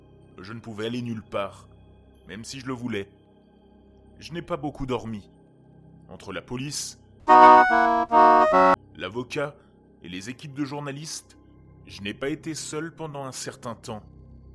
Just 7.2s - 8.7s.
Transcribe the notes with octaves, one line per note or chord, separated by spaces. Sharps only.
B3 D#4 F#4 D#5
F#5
F#5
A#3 E4
A#3 D#4 F#4
D#5
F#3 C#4 F#4 E5